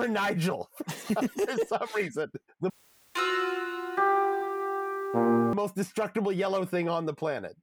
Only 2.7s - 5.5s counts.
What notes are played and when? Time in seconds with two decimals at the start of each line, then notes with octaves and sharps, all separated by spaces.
3.15 F4 F#4 E6
3.97 G4
5.13 A#2